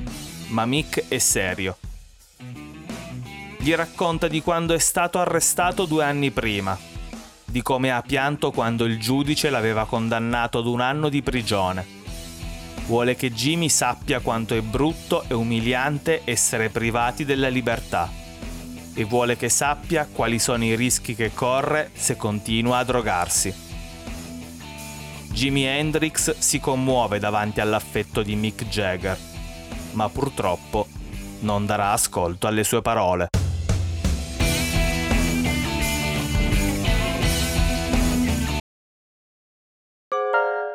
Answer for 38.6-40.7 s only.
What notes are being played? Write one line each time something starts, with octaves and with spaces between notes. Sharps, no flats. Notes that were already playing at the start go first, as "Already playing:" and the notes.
G#4 C5 F#5 D6
D5 F5 A#5 F6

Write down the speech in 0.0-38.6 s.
Ma Mick è serio. Gli racconta di quando è stato arrestato due anni prima di come ha pianto quando il giudice l'aveva condannato ad un anno di prigione. Vuole che Jimmy sappia quanto è brutto e umiliante essere privati della libertà e vuole che sappia quali sono i rischi che corre se continua a drogarsi. Jimi Hendrix si commuove davanti all'affetto di Mick Jagger, ma purtroppo non darà ascolto alle sue parole.